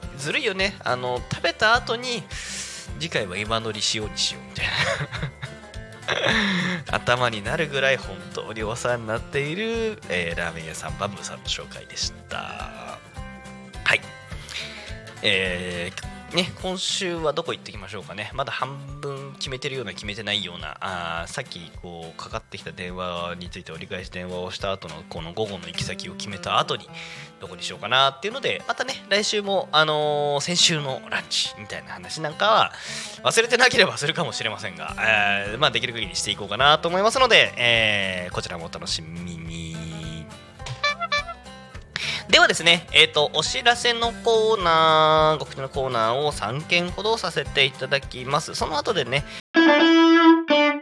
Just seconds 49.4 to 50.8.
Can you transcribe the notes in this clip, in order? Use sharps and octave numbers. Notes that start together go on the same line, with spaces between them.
E4
D4
E4
D4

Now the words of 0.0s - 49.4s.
ずるいよね、あの食べた後に、次回は今乗りしようにしようみたいな。頭になるぐらい本当にお世話になっている、えー、ラーメン屋さんバンブーさんの紹介でしたはいえーね、今週はどこ行ってきましょうかね。まだ半分決めてるような、決めてないような、あさっきこうかかってきた電話について折り返し電話をした後のこの午後の行き先を決めた後に、どこにしようかなっていうので、またね、来週も、あのー、先週のランチみたいな話なんかは、忘れてなければするかもしれませんが、え、まあ、できる限りしていこうかなと思いますので、えー、こちらもお楽しみに。ではですね、えーと、お知らせのコーナー、告知のコーナーを3件ほどさせていただきます。その後でね、